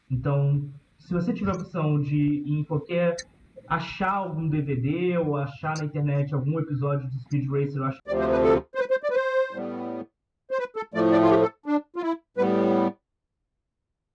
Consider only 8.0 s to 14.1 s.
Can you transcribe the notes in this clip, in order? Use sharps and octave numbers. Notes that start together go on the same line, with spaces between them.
D2 C3 F3 D5
C5
B4
A4
C5
B4
C5
D5
B4
C5
A2 G3 B3
C5
B4
A4
A2 F3 A3 D5
D5
F4
G4
A4
D4
F4
E4
A2 G3 B3 B4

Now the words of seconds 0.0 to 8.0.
Então, se você tiver a opção de ir em qualquer. achar algum DVD ou achar na internet algum episódio de Speed Racer, eu acho